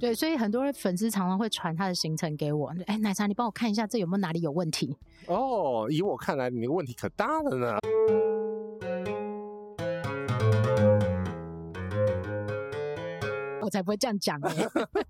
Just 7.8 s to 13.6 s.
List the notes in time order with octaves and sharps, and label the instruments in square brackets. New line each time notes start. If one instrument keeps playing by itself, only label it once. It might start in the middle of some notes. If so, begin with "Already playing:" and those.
[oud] A3
G#3
F#3
G#3
E3
C#3
B2
A2
A2
B2
G#2
F#2
E2
F#2
G#2
F#2
G#2
C#3
D3
E3
C#3